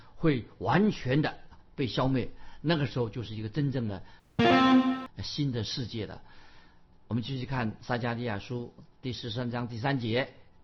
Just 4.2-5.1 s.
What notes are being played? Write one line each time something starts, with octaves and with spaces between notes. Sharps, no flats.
A#3
F4
C4